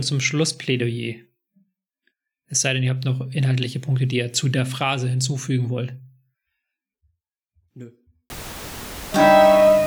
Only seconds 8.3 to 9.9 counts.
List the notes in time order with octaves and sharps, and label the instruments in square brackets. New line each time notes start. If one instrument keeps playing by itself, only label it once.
[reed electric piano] G3 D4 B5 [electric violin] D#4 E5 [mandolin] C#5 G5 [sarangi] D#5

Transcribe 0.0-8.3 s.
zum Schlussplädoyer. Es sei denn, ihr habt noch inhaltliche Punkte, die ihr zu der Phrase hinzufügen wollt. Nö.